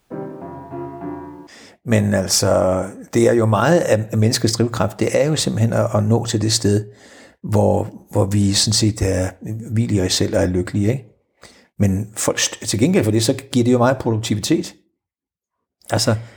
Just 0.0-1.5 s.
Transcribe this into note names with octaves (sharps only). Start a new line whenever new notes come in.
C3 D#3 G3 C4
F2 C#3 F3
F2 C#3 F3
F2 D3 F#3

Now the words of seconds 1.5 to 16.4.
Men altså, det er jo meget af menneskets drivkraft, det er jo simpelthen at, at nå til det sted, hvor, hvor vi sådan set er hviler i selv og er lykkelige, ikke? Men for, til gengæld for det, så giver det jo meget produktivitet. Altså